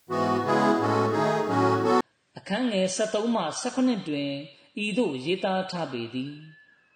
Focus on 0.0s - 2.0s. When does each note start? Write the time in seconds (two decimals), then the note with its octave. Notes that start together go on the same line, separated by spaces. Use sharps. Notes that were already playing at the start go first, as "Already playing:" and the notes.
0.09 G#2 E3 B3 F#4
0.44 C#3 G#3 B3 E4 G#4
0.78 A2 G#3 C#4 F#4 A4
1.12 D#3 A3 D#4 G#4
1.47 A2 F#3 C#4 F#4
1.82 F#3 B3 F#4 A4